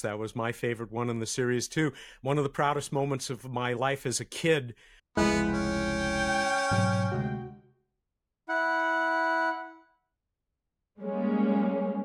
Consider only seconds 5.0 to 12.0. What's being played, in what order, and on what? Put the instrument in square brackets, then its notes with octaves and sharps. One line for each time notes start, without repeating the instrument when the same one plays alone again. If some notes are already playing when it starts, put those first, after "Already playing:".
[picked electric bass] F1 C#2 F3 [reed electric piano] G#3 E4 F#6 [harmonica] B3
[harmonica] C#4 [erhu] G5
[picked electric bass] G#2 B2 F#3
[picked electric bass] D2 C3 G#3 [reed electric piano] F#4
[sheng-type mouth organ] E4 F#5
[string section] G3 G#3 A#3 C#4